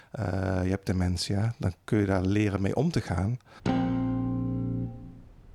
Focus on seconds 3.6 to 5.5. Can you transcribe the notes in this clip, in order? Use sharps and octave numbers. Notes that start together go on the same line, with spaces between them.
A#1 C4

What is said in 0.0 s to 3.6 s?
je hebt dementia, dan kun je daar leren mee om te gaan.